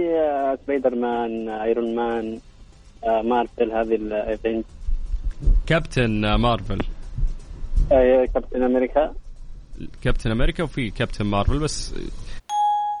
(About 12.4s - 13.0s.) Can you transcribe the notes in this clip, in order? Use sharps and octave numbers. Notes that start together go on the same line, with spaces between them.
G#5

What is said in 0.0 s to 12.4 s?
آه، سبايدر مان آه، Iron Man آه، مارفل هذه ال event Captain Marvel. آه، كابتن أمريكا. كابتن أمريكا وفي Captain Marvel بس